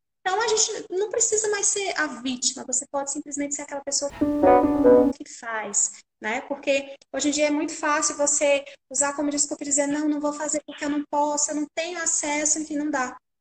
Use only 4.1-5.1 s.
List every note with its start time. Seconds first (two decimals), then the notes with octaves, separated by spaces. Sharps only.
4.21 D4
4.42 F#3 D4
4.45 B3
4.63 D4
4.74 C#4
4.84 B2 B3
4.96 C#4